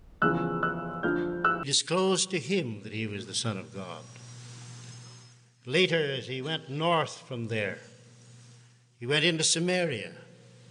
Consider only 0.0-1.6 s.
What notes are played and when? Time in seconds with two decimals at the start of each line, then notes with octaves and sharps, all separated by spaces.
0.22 E2 C#3 F3 E6 F#6
0.63 E6 F#6
1.03 F2 D3 F3 F6 G6
1.44 E6 F#6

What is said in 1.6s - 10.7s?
disclosed to him that he was the Son of God. Later, as he went north from there, he went into Samaria